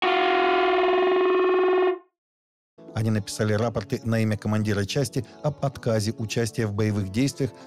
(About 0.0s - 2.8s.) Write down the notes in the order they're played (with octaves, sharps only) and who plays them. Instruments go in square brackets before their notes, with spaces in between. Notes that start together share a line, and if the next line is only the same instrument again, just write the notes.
[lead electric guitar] F4 F#4